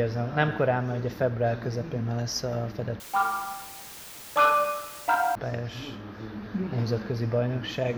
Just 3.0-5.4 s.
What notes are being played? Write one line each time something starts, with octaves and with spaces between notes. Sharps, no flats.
G5 B5 D6 F6
D5 A5 D6 E6 F#6 D#7
F5 F#5 A#5 B5 F6 G6